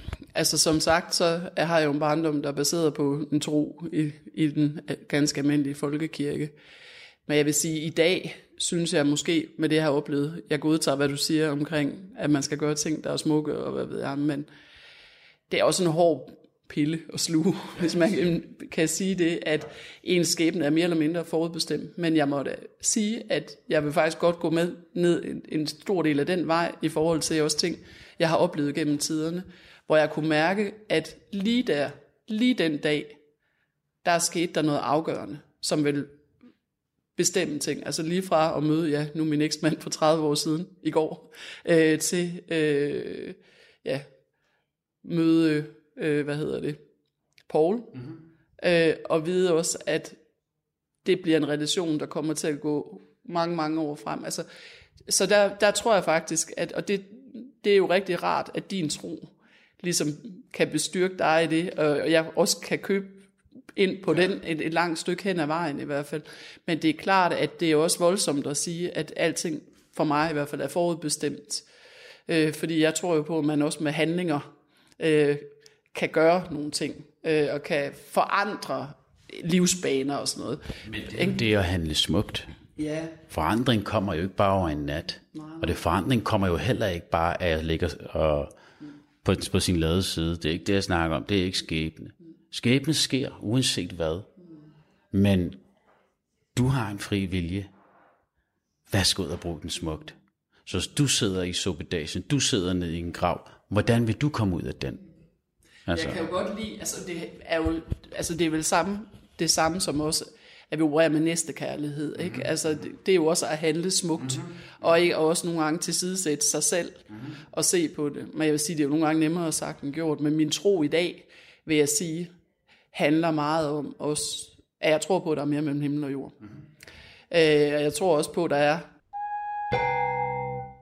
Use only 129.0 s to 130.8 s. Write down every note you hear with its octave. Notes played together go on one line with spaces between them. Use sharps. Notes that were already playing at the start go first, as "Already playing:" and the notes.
G#5
C2 B4 G5 A#5 C7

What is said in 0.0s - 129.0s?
altså som sagt, så har jeg jo en barndom, der er baseret på en tro i, i den øh, ganske almindelige folkekirke. Men jeg vil sige, at i dag synes jeg måske med det, jeg har oplevet, jeg godtager, hvad du siger omkring, at man skal gøre ting, der er smukke og hvad ved jeg, men det er også en hård pille og sluge, hvis man kan sige det, at ens skæbne er mere eller mindre forudbestemt. Men jeg må da sige, at jeg vil faktisk godt gå med ned en, en stor del af den vej i forhold til også ting, jeg har oplevet gennem tiderne, hvor jeg kunne mærke, at lige der, lige den dag, der skete der noget afgørende, som vil bestemme ting. Altså lige fra at møde, ja, nu min eksmand for 30 år siden, i går, øh, til øh, ja, møde, øh, hvad hedder det, Paul, mm-hmm. øh, og vide også, at det bliver en relation, der kommer til at gå mange, mange år frem. Altså, så der, der tror jeg faktisk, at, og det, det er jo rigtig rart, at din tro ligesom kan bestyrke dig i det, og jeg også kan købe ind på den et, et langt stykke hen ad vejen i hvert fald. Men det er klart, at det er også voldsomt at sige, at alting for mig i hvert fald er forudbestemt. Øh, fordi jeg tror jo på, at man også med handlinger øh, kan gøre nogle ting, øh, og kan forandre livsbaner og sådan noget. Men det er det at handle smukt. Ja. Forandring kommer jo ikke bare over en nat. Nej. Og det forandring kommer jo heller ikke bare af at ligge og, på, på sin lade side. Det er ikke det, jeg snakker om. Det er ikke skæbne. Skæbne sker, uanset hvad. Men du har en fri vilje. Værsgo ud og brug den smukt. Så du sidder i sopedagen, du sidder nede i en grav. Hvordan vil du komme ud af den? Altså. Jeg kan jo godt lide, altså det er jo, altså det er vel samme, det samme som også, at vi opererer med næste kærlighed, ikke? Mm-hmm. Altså det, det er jo også at handle smukt, mm-hmm. og, ikke, og også nogle gange tilsidesætte sig selv mm-hmm. og se på det. Men jeg vil sige, det er jo nogle gange nemmere sagt end gjort, men min tro i dag, vil jeg sige, handler meget om os, at jeg tror på, at der er mere mellem himmel og jord. Mm-hmm. Øh, og jeg tror også på, at der er